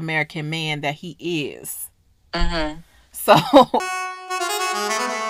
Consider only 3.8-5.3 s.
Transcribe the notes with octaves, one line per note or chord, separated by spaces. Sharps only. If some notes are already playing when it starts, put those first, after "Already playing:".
Already playing: F#4
F#4
F4
G#4
F#4
G#3
A3
B3
A3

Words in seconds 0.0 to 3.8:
American man that he is. hmm So,